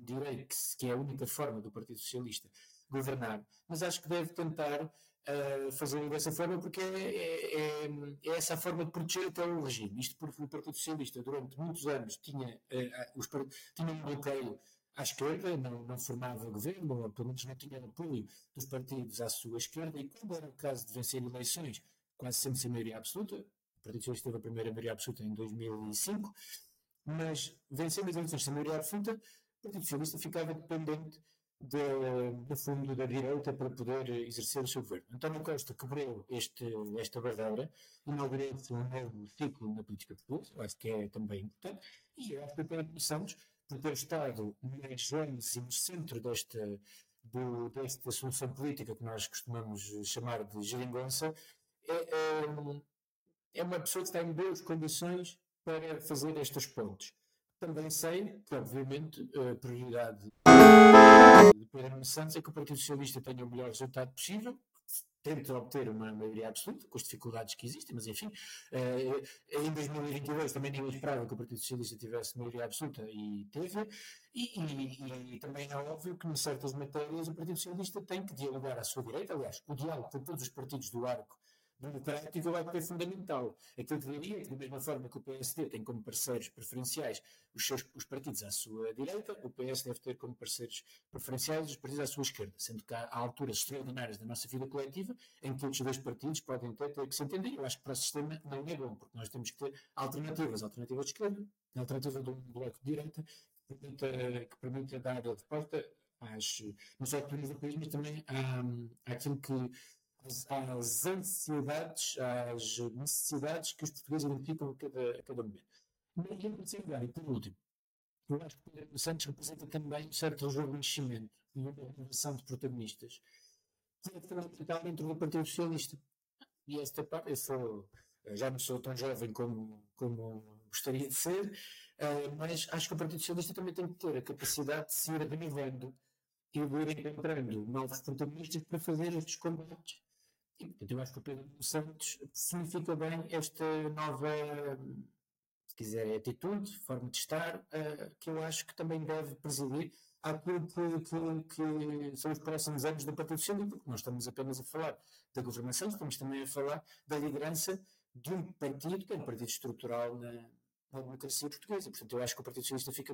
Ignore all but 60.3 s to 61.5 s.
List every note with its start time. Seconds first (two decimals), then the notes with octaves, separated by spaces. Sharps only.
60.46 E2 C3 G#4 F#5
60.59 A3 G5
60.93 C4 E4 A4
61.19 B3
61.35 F#3 G#3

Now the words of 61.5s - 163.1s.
de Pedro Santos é que o Partido Socialista tenha o melhor resultado possível, tente obter uma maioria absoluta, com as dificuldades que existem, mas enfim, uh, em 2022 também ninguém esperava que o Partido Socialista tivesse maioria absoluta e teve, e, e, e, também é óbvio que, em certas matérias, o Partido Socialista tem que dialogar à sua direita, aliás, o diálogo com todos os partidos do arco democrático vai ser fundamental. Aquilo que diria que, da mesma forma que o PSD tem como parceiros preferenciais os, seus, os partidos à sua direita, o PS deve ter como parceiros preferenciais os partidos à sua esquerda, sendo que há, alturas extraordinárias da nossa vida coletiva em que os dois partidos podem ter, ter que se entender. Eu acho que para o sistema não é bom, porque nós temos que ter alternativas, alternativas de esquerda, alternativa de um bloco de direita que permita, dar a resposta às, não só do país, mas também à, àquilo que às ansiedades, às necessidades que os portugueses identificam a cada, a cada momento. Mas, em terceiro lugar, e por último, eu acho que o Pedro Santos representa também um certo rejuvenescimento e uma renovação de protagonistas que é fundamental dentro do Partido Socialista. E esta parte, eu sou, já não sou tão jovem como, como gostaria de ser, eh, mas acho que o Partido Socialista também tem que ter a capacidade de se ir renovando e de ir encontrando novos protagonistas para fazer estes combates portanto, eu acho que o Pedro Santos significa bem esta nova, se quiser, atitude, forma de estar, uh, que eu acho que também deve presidir àquilo que, que, que, são os próximos anos do Partido Socialista, porque nós estamos apenas a falar da governação, estamos também a falar da liderança de um partido que é um partido estrutural na, na democracia portuguesa. Portanto, eu acho que o Partido Socialista fica